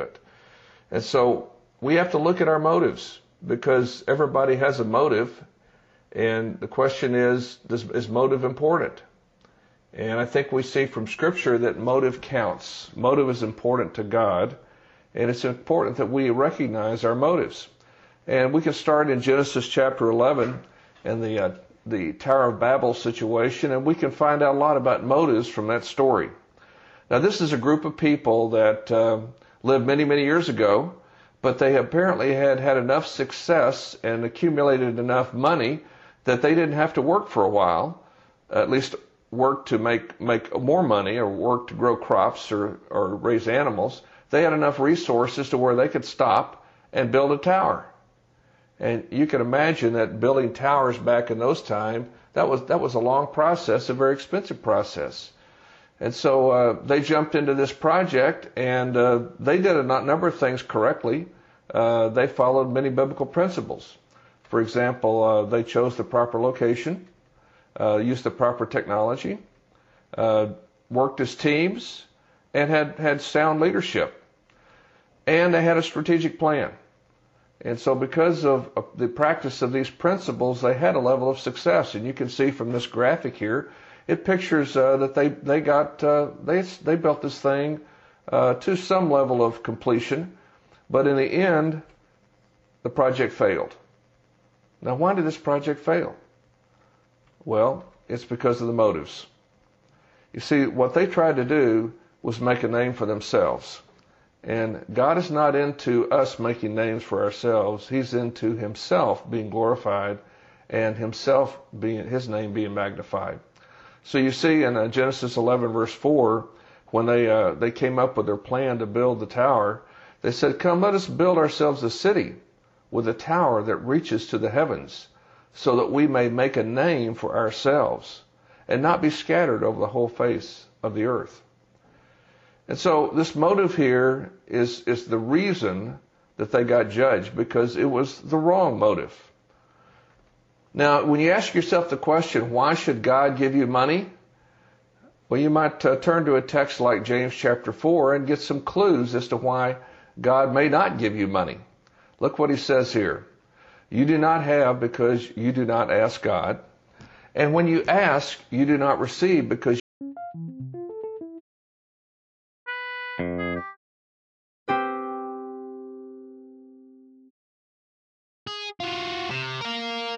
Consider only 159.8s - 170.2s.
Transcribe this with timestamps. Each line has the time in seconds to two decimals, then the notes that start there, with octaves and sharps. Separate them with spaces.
160.01 C#4
160.17 F5
160.34 E3
160.48 C4
160.60 C3
160.74 F4
160.89 A4
161.04 A4
161.21 E4
162.67 B4
163.19 F2
163.39 G#4
163.56 G4
164.68 C4 G4 B4
168.47 G#4
168.80 F4 F#4
169.30 C3
169.61 A#4 F5